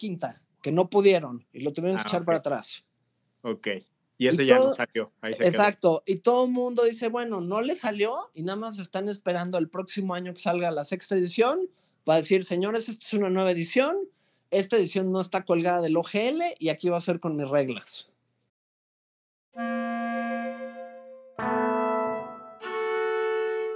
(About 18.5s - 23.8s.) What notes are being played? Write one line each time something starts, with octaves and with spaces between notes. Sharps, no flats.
A#3 C5
A3 B3 E5
F#4 A4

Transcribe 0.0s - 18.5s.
quinta, que no pudieron y lo tuvieron que Ah, echar ok. para atrás. Ok. Y eso Y ya no todo- salió. Ahí se quedó. Exacto, y todo el mundo dice, bueno, no le salió y nada más están esperando el próximo año que salga la sexta edición para decir, señores, esta es una nueva edición, esta edición no está colgada del OGL y aquí va a ser con mis reglas.